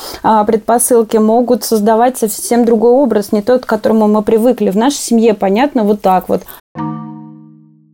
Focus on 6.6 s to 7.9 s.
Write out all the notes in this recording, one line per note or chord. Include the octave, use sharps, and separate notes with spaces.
D#3 A3 D#4 A#5 D6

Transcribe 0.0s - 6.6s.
а, предпосылки могут создавать совсем другой образ, не тот, к которому мы привыкли. В нашей семье понятно вот так вот